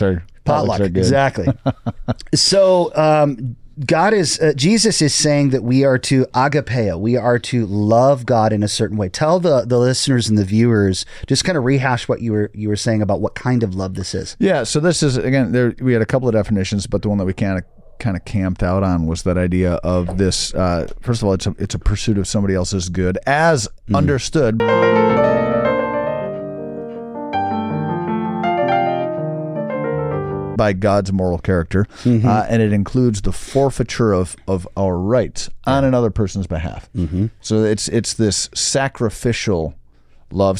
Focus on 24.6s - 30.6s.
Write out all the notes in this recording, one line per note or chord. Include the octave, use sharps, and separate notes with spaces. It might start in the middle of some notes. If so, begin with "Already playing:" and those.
Already playing: A2 A#4
F3 C5
A#4
A3 A4
C2 A4
D5
D#5
A#3
D#5
A#3
D5
D4 C5
D4 C5
D5
D3 D#5
G3
D3
A#3
A#3
A#3
D4
G2 G5
A3
D#3
F3
A3
F3
F3 F5
C3 D5
G5
F5
F3
D#5
D#4
D#3
D#4
A3 D5
D3 C5
A#4
D2
A4
G2 G4
G2